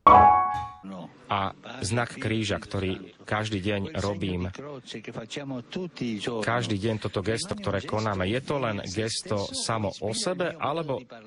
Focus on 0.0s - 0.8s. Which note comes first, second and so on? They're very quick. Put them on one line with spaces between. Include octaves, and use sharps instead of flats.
C#6 B5 F#5 G#5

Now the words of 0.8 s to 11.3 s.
a znak kríža, ktorý každý deň robím. Každý deň toto gesto, ktoré konáme, je to len gesto samo o sebe, alebo